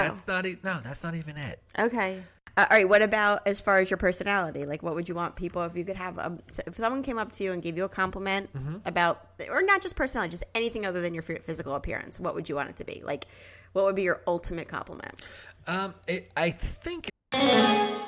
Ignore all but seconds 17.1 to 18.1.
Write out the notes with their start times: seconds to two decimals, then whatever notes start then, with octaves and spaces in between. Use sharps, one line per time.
17.34 C4
17.40 C#4
17.46 B3
17.53 A3
17.59 G#4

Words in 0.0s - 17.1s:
that's not e- no, that's not even it. Okay. Uh, all right. What about as far as your personality? Like, what would you want people if you could have a, if someone came up to you and gave you a compliment about, or not just personality, just anything other than your physical appearance? What would you want it to be? Like, what would be your ultimate compliment? Um, it, I think